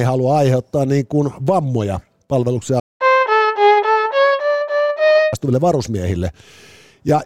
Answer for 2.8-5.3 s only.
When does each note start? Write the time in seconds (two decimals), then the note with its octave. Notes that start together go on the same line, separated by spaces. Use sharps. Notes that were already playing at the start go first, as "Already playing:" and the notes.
3.02 C5
3.29 A4
3.58 G#4
3.85 A4
4.14 C#5
4.42 D5
4.70 D5
4.99 D#5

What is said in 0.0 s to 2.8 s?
halua aiheuttaa niin kuin vammoja palvelukseen